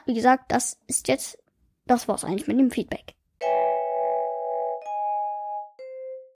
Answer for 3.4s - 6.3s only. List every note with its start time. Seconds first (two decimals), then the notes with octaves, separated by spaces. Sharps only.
3.41 B4 C#5 E5 G5 G#5
4.82 D#5 G#5
5.79 C5